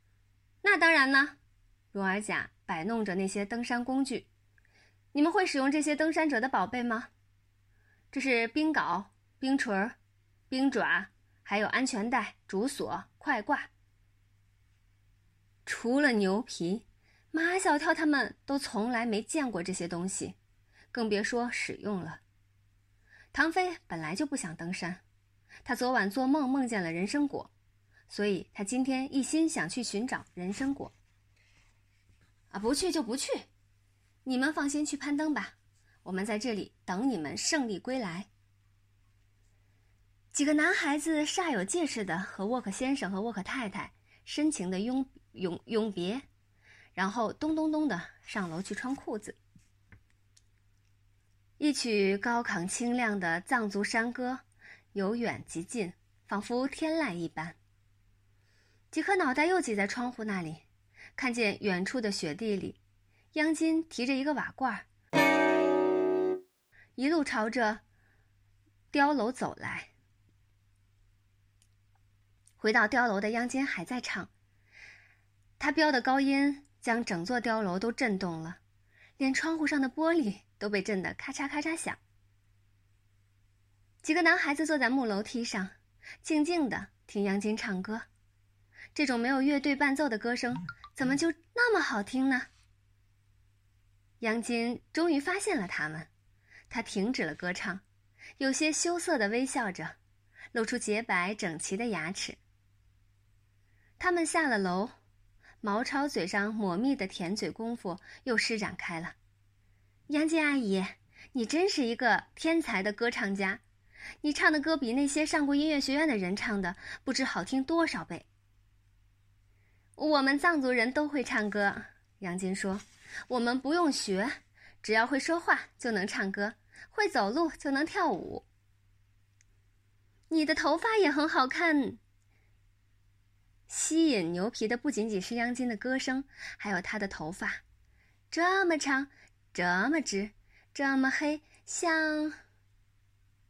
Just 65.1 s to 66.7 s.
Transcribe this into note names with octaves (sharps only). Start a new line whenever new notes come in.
F#2 D#4 D5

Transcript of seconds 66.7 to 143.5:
一路朝着碉楼走来。回到碉楼的央金还在唱，他飙的高音将整座碉楼都震动了，连窗户上的玻璃都被震得咔嚓咔嚓响。几个男孩子坐在木楼梯上，静静的听杨金唱歌。这种没有乐队伴奏的歌声，怎么就那么好听呢？杨金终于发现了他们，他停止了歌唱，有些羞涩的微笑着，露出洁白整齐的牙齿。他们下了楼，毛超嘴上抹蜜的甜嘴功夫又施展开了。杨金阿姨，你真是一个天才的歌唱家，你唱的歌比那些上过音乐学院的人唱的不知好听多少倍。我们藏族人都会唱歌，杨金说，我们不用学，只要会说话就能唱歌，会走路就能跳舞。你的头发也很好看。吸引牛皮的不仅仅是央金的歌声，还有他的头发，这么长，这么直，这么黑，像……